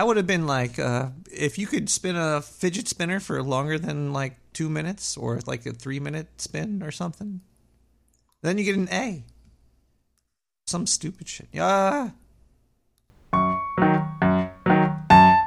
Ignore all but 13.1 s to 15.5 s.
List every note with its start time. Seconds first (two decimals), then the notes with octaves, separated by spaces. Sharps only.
13.33 F#2 C#6
13.78 D#3 F#3
14.22 F#2
14.66 D#3 F#3
15.10 F#2 A5